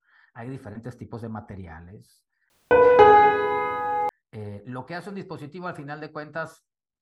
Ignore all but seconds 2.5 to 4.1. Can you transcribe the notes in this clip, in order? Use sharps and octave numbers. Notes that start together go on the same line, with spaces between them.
B4
G#4